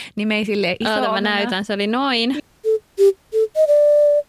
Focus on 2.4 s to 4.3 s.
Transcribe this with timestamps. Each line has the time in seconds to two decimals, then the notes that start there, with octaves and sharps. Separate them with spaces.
2.65 A4
2.98 G4
3.33 A4
3.56 D#5
3.67 D5